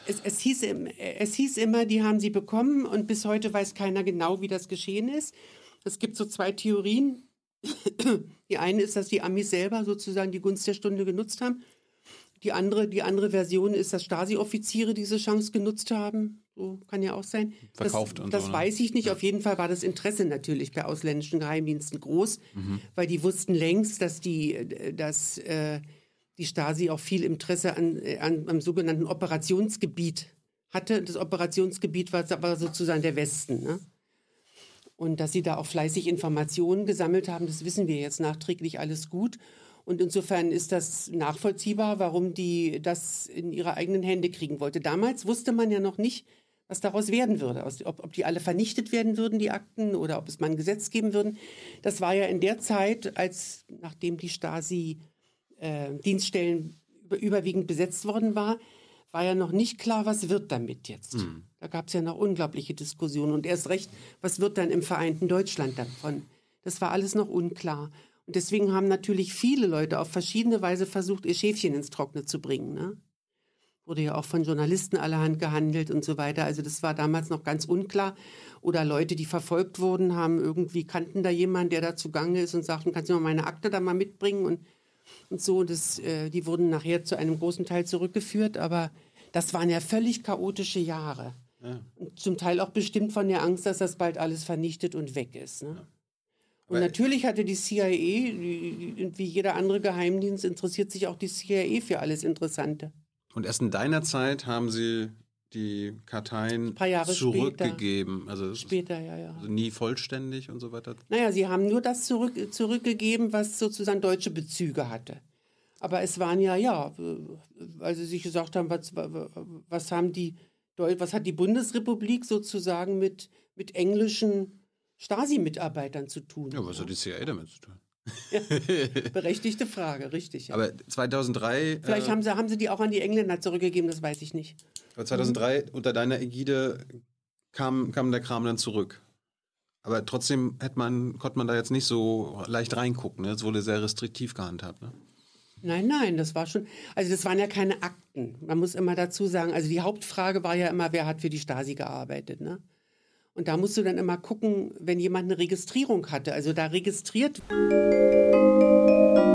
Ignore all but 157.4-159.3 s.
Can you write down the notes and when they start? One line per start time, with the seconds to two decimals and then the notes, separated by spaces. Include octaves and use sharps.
157.50 G#3 D4 F4 G#4
157.71 D5
157.92 C5
158.12 D5
158.33 G#3 C4 D#4 C5
158.61 D5
158.88 D#5
159.16 G3 B3 D4 F4 D#5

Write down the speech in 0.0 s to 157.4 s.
Es, es, hieß, es hieß immer, die haben sie bekommen und bis heute weiß keiner genau, wie das geschehen ist. Es gibt so zwei Theorien. Die eine ist, dass die Amis selber sozusagen die Gunst der Stunde genutzt haben. Die andere, die andere Version ist, dass Stasi-Offiziere diese Chance genutzt haben. So kann ja auch sein. Verkauft das, und Das so, ne? weiß ich nicht. Ja. Auf jeden Fall war das Interesse natürlich bei ausländischen Geheimdiensten groß, mhm. weil die wussten längst, dass die, dass, äh, die Stasi auch viel Interesse an, an, am sogenannten Operationsgebiet hatte. Das Operationsgebiet war aber sozusagen der Westen. Ne? Und dass sie da auch fleißig Informationen gesammelt haben, das wissen wir jetzt nachträglich alles gut. Und insofern ist das nachvollziehbar, warum die das in ihre eigenen Hände kriegen wollte. Damals wusste man ja noch nicht, was daraus werden würde. Ob, ob die alle vernichtet werden würden, die Akten, oder ob es mal ein Gesetz geben würden. Das war ja in der Zeit, als nachdem die Stasi äh, Dienststellen überwiegend besetzt worden war, war ja noch nicht klar, was wird damit jetzt. Mhm. Da gab es ja noch unglaubliche Diskussionen und erst recht, was wird dann im vereinten Deutschland davon? Das war alles noch unklar. Und deswegen haben natürlich viele Leute auf verschiedene Weise versucht, ihr Schäfchen ins Trockene zu bringen. Ne? Wurde ja auch von Journalisten allerhand gehandelt und so weiter. Also das war damals noch ganz unklar. Oder Leute, die verfolgt wurden, haben irgendwie kannten da jemanden, der da zugange ist und sagten, kannst du mal meine Akte da mal mitbringen und und so. Das, äh, die wurden nachher zu einem großen Teil zurückgeführt, aber das waren ja völlig chaotische Jahre. Ja. Und zum Teil auch bestimmt von der Angst, dass das bald alles vernichtet und weg ist. Ne? Ja. Und natürlich hatte die CIA, wie jeder andere Geheimdienst, interessiert sich auch die CIA für alles Interessante. Und erst in deiner Zeit haben sie die Karteien zurückgegeben. Später. Also später, ja, ja. Also nie vollständig und so weiter. Naja, sie haben nur das zurück, zurückgegeben, was sozusagen deutsche Bezüge hatte. Aber es waren ja, ja, weil sie sich gesagt haben, was, was haben die, was hat die Bundesrepublik sozusagen mit, mit englischen Stasi-Mitarbeitern zu tun? Ja, was hat die CIA damit zu tun? Ja, berechtigte Frage, richtig. Ja. Aber 2003. Vielleicht äh, haben, sie, haben sie die auch an die Engländer zurückgegeben, das weiß ich nicht. Aber 2003 mhm. unter deiner Ägide kam, kam der Kram dann zurück. Aber trotzdem hätte man, konnte man da jetzt nicht so leicht reingucken. Ne? Es wurde sehr restriktiv gehandhabt. Ne? Nein, nein, das war schon, also das waren ja keine Akten. Man muss immer dazu sagen, also die Hauptfrage war ja immer, wer hat für die Stasi gearbeitet, ne? Und da musst du dann immer gucken, wenn jemand eine Registrierung hatte, also da registriert